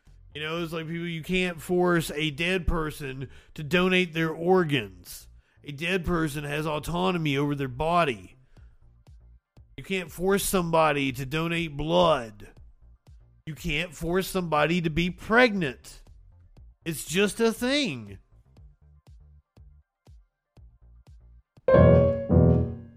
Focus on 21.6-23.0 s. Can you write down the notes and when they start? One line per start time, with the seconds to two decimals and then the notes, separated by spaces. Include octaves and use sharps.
21.68 C5
21.73 F#1 E2 B2 C#5
22.29 F#1 E2 B2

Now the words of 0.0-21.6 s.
You know, it's like people you can't force a dead person to donate their organs. A dead person has autonomy over their body. You can't force somebody to donate blood. You can't force somebody to be pregnant. It's just a thing.